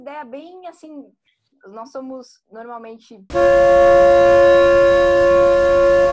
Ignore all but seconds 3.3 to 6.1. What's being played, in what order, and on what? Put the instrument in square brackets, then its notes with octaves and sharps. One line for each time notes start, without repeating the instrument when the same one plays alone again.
[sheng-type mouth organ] F4 C#5